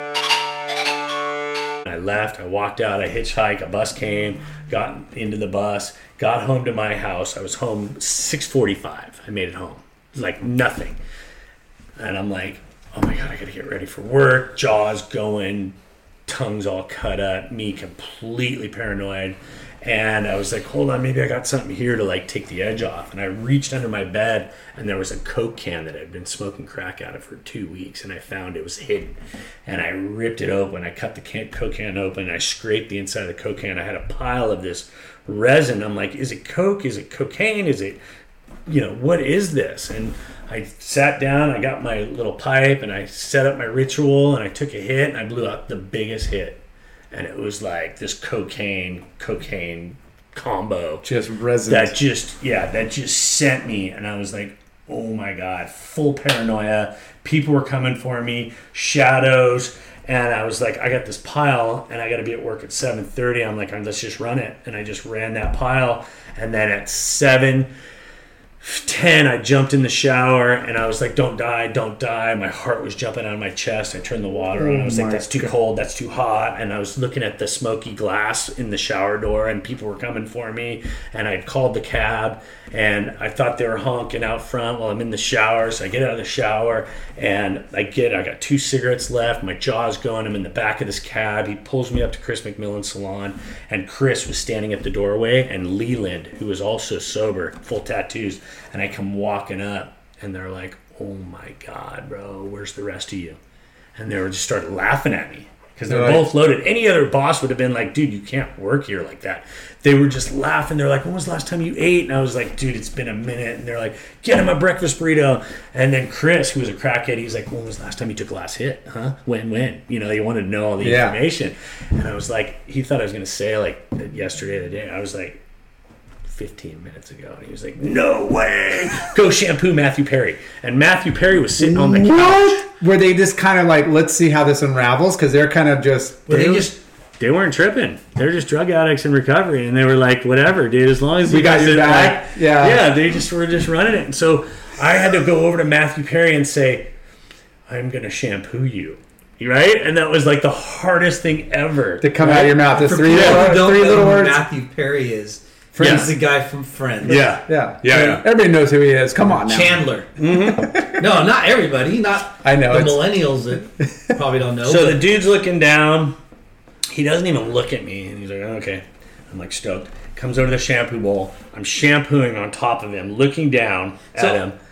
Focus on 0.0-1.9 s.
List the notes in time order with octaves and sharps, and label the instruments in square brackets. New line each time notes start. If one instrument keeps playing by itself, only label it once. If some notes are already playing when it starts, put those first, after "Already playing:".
Already playing: [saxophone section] D3
[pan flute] A#5
C#6
A#5
F5
G5
[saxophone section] D3 [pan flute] A5
[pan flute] C#6
A5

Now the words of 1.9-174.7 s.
I left. I walked out. I hitchhiked. A bus came. Got into the bus. Got home to my house. I was home 6:45. I made it home. Like nothing. And I'm like, oh my god, I gotta get ready for work. Jaws going, tongues all cut up. Me completely paranoid. And I was like, hold on, maybe I got something here to like take the edge off. And I reached under my bed and there was a Coke can that I'd been smoking crack out of for two weeks. And I found it was hidden. And I ripped it open. I cut the can- Coke can open. I scraped the inside of the Coke can. I had a pile of this resin. I'm like, is it Coke? Is it cocaine? Is it, you know, what is this? And I sat down, I got my little pipe and I set up my ritual and I took a hit and I blew out the biggest hit. And it was like this cocaine, cocaine combo Just resin. that just yeah that just sent me and i was like oh my god full paranoia people were coming for me shadows and i was like i got this pile and i got to be at work at 7.30 i'm like let's just run it and i just ran that pile and then at 7 10 i jumped in the shower and i was like don't die don't die. My heart was jumping out of my chest. I turned the water on. I was like oh that's too cold that's too hot. And i was looking at the smoky glass in the shower door and people were coming for me. And i'd called the cab and i thought they were honking out front while i'm in the shower. So i get out of the shower and i get i got two cigarettes left. My jaw's going. I'm in the back of this cab. He pulls me up to chris mcmillan salon and chris was standing at the doorway and leland who was also sober full tattoos and i come walking up and they're like oh my god bro where's the rest of you and they were just started laughing at me because they're Right. both loaded. Any other boss would have been like, "Dude, you can't work here like that." They were just laughing. They're like, "When was the last time you ate?" And I was like, "Dude, it's been a minute." And they're like, "Get him a breakfast burrito." And then Chris, who was a crackhead, he's like, "When was the last time you took a last hit? Huh? When? When?" You know, they wanted to know all the Yeah. information. And I was like, he thought I was going to say like yesterday, the day. I was like, 15 minutes ago. And he was like, no way. Go shampoo Matthew Perry. And Matthew Perry was sitting on the couch. What? Were they just kind of like, let's see how this unravels? Because they're kind of just. They just they weren't tripping. They're just drug addicts in recovery, and they were like, "Whatever, dude. As long as We you got guys your back." like- Yeah. yeah." They just were just running it, and so I had to go over to Matthew Perry and say, "I'm gonna shampoo you." Right, and that was like the hardest thing ever. to come out of your mouth. The three, people little, three little words. Matthew Perry is. Yeah. He's the guy from Friends. Yeah, Yeah. Yeah, yeah. Everybody knows who he is. Come on now. Chandler. Mm-hmm. no, not everybody. Not I know, the it's- millennials that probably don't know. So but the dude's looking down. He doesn't even look at me, and he's like, "Okay." I'm like stoked. Comes over to the shampoo bowl. I'm shampooing on top of him, looking down at So- him.